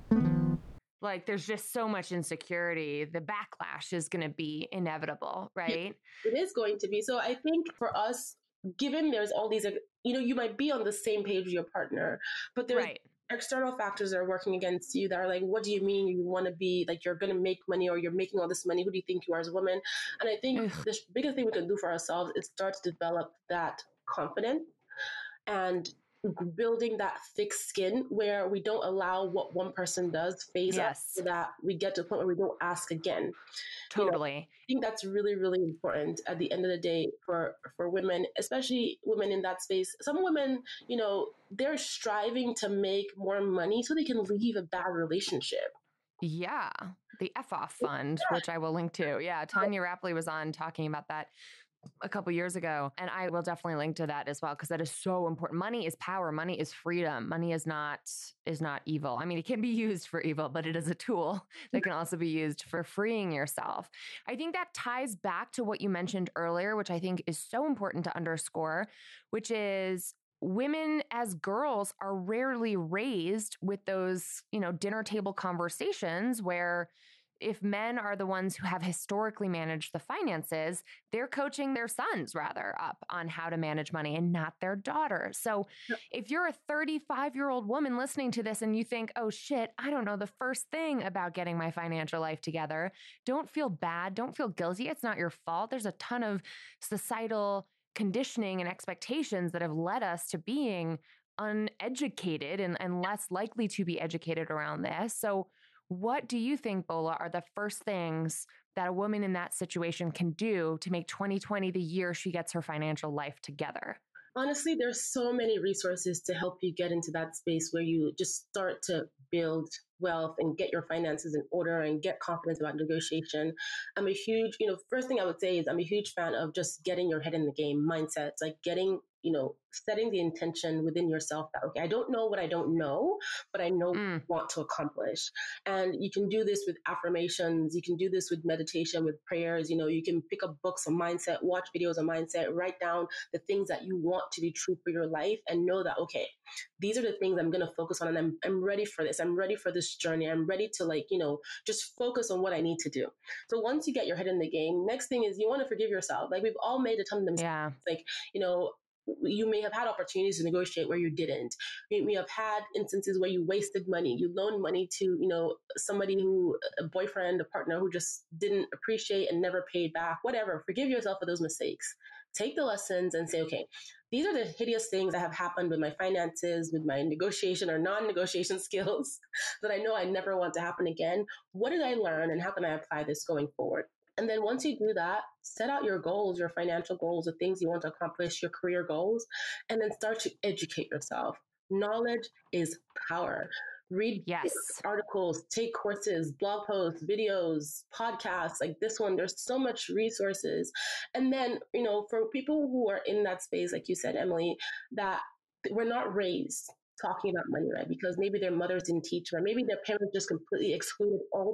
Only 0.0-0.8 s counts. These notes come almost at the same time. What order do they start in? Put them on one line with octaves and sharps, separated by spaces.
A3 B3 D#3 F3